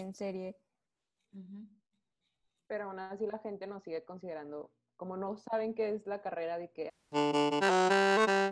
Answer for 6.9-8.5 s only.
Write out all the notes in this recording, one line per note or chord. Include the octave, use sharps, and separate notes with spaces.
D3
D3
D3
G3
F#3
G3
A3
G3